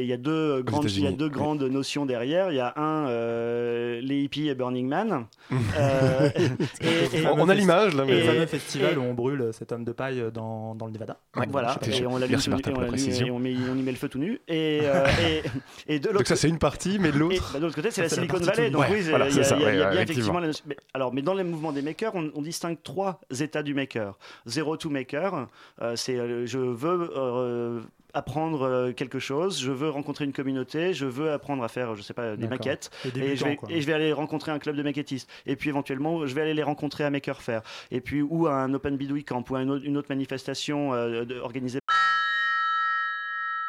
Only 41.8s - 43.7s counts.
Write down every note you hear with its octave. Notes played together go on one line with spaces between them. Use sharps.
E6 G#6 A#6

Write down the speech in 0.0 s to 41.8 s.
Et il y a deux, grandes, il y a deux oui. grandes notions derrière. Il y a un, euh, les hippies et Burning Man. Euh, et- et- On, on a l'image là, Le mais Et- fameux festival et- où on brûle cet homme de paille dans, dans le Nevada. Voilà, et on l'allume Merci tout nu- et on pour la et on, met- on y met le feu tout nu. Et, euh, et, et de donc l'autre ça c'est une partie, mais de l'autre. bah, de l'autre côté, c'est la Silicon Valley. Donc oui, il y a, bien effectivement. alors, mais dans les mouvements des makers, on, on distingue trois états du maker. Zero to maker, euh, c'est euh, je veux euh, apprendre quelque chose, je veux rencontrer une communauté, je veux apprendre à faire, je sais pas, des maquettes. Et je, vais, quoi. et je vais aller rencontrer un club de maquettistes. Et puis éventuellement, je vais aller les rencontrer à Maker Faire. Et puis, ou à un Open Bidouille Camp, ou à une autre, manifestation euh, organisée